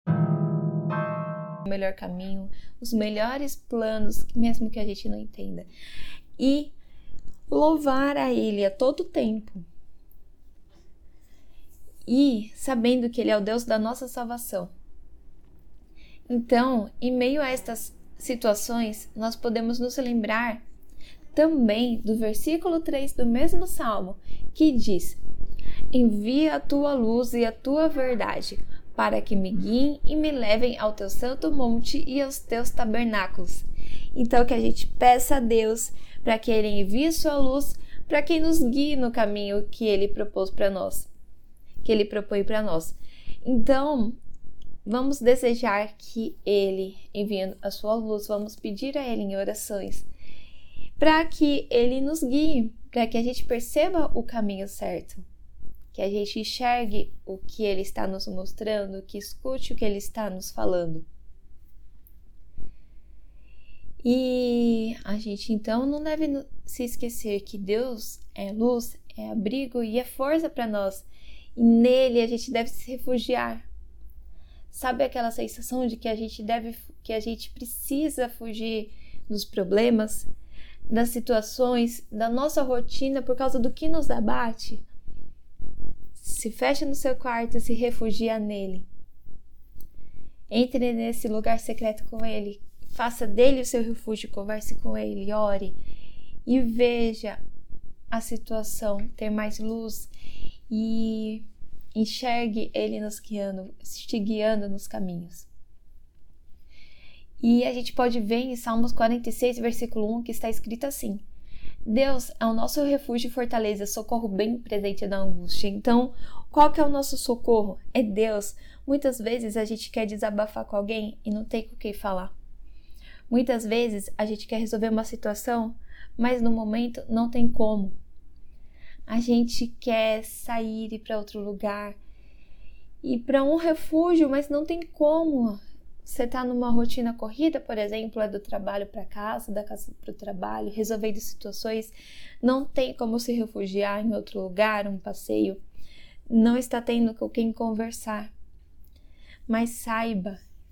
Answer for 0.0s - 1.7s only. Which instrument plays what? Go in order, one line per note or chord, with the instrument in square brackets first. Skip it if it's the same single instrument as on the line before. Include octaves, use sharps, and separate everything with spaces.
[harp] A#2 D#3 E3 G3 G#3
D#5 A5 C6 C#6 E6 G6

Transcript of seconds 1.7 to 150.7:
melhor caminho, os melhores planos, mesmo que a gente não entenda, e louvar a Ele a todo tempo. E sabendo que Ele é o Deus da nossa salvação. Então, em meio a estas situações, nós podemos nos lembrar também do versículo 3 do mesmo salmo, que diz: Envia a tua luz e a tua verdade, para que me guiem e me levem ao teu santo monte e aos teus tabernáculos. Então, que a gente peça a Deus para que Ele envie sua luz para que nos guie no caminho que Ele propôs para nós, que Ele propõe para nós. Então, vamos desejar que Ele, enviando a sua luz, vamos pedir a Ele em orações para que ele nos guie, para que a gente perceba o caminho certo, que a gente enxergue o que ele está nos mostrando, que escute o que ele está nos falando. E a gente então não deve se esquecer que Deus é luz, é abrigo e é força para nós. E nele a gente deve se refugiar. Sabe aquela sensação de que a gente deve, que a gente precisa fugir dos problemas, das situações, da nossa rotina por causa do que nos abate, se feche no seu quarto e se refugia nele. Entre nesse lugar secreto com ele, faça dele o seu refúgio, converse com ele, ore e veja a situação ter mais luz e enxergue ele nos guiando, te guiando nos caminhos. E a gente pode ver em Salmos 46, versículo 1, que está escrito assim: Deus é o nosso refúgio e fortaleza, socorro bem presente na angústia. Então, qual que é o nosso socorro? É Deus. Muitas vezes a gente quer desabafar com alguém e não tem com quem falar. Muitas vezes a gente quer resolver uma situação, mas no momento não tem como. A gente quer sair e para outro lugar, ir para um refúgio, mas não tem como você está numa rotina corrida, por exemplo, é do trabalho para casa, da casa para o trabalho, resolvendo situações, não tem como se refugiar em outro lugar, um passeio, não está tendo com quem conversar. Mas saiba